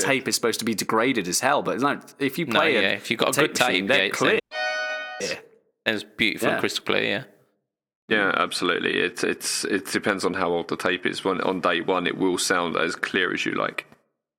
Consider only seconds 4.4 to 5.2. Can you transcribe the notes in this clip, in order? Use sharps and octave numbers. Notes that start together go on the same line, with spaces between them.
D#5 F#5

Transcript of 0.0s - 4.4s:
that tape is supposed to be degraded as hell, but it's not. If you no, play yeah. If you've got a good machine, tape, they're yeah, it clear.